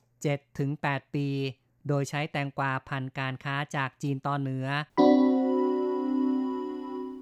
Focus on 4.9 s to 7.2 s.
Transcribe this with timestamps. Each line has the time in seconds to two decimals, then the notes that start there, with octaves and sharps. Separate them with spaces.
4.97 C4 D4 F#4 B5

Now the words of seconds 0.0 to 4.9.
7-8 ปี โดยใช้แตงกวาพันธุ์การค้าจากจีนตอนเหนือ